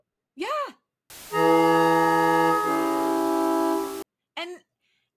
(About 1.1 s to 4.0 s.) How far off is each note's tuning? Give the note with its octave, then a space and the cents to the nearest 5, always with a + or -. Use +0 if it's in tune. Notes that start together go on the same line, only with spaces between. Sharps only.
E3 +0 G#4 +25 A#5 +0
C#4 +15 E4 +0 G4 +0